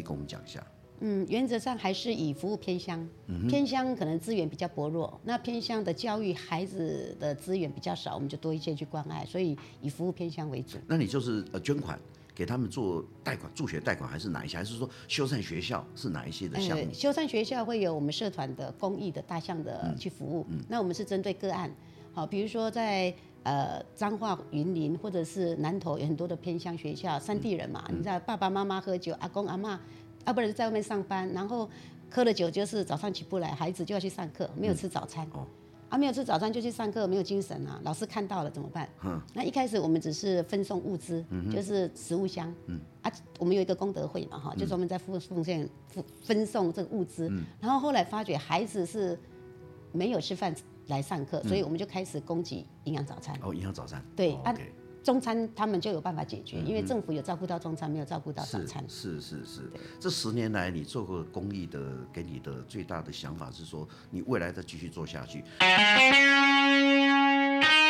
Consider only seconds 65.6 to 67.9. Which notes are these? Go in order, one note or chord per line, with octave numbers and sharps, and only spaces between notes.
F#3
G#3
C4
C#4
D#4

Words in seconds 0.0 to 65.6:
跟我们讲一下。嗯，原则上还是以服务偏乡，偏乡可能资源比较薄弱，那偏乡的教育孩子的资源比较少，我们就多一些去关爱，所以以服务偏乡为主。那你就是呃捐款给他们做贷款助学贷款，还是哪一些？还是说修缮学校是哪一些的项目？修缮学校会有我们社团的公益的大项的去服务，嗯嗯、那我们是针对个案，好，比如说在呃彰化云林或者是南投有很多的偏乡学校，山地人嘛，嗯、你知道爸爸妈妈喝酒，阿公阿嬷。啊，不然在外面上班，然后喝了酒就是早上起不来，孩子就要去上课，没有吃早餐。嗯、哦，啊，没有吃早餐就去上课，没有精神啊，老师看到了怎么办？嗯，那一开始我们只是分送物资，嗯、就是食物箱。嗯，啊，我们有一个功德会嘛，哈，就专门在奉奉献、分送这个物资。嗯，然后后来发觉孩子是没有吃饭来上课，所以我们就开始供给营养早餐。哦，营养早餐。对，啊。Okay 中餐他们就有办法解决，因为政府有照顾到中餐，没有照顾到早餐。是是是，是。这十年来你做过公益的，给你的最大的想法是说，你未来再继续做下去。